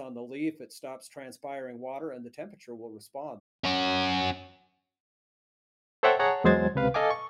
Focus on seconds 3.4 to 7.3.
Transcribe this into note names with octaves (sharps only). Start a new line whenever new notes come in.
C#4 F#4
A4 C5 C#5 E5 F#5 G5
G#4 C#5 F#5 A5 A#5
E2 F#3 G#3 C5 G#6 A6
C#2 C3 B4 F5
A4 D#5 F5 G#5 D6
C#6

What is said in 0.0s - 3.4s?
on the leaf, it stops transpiring water, and the temperature will respond.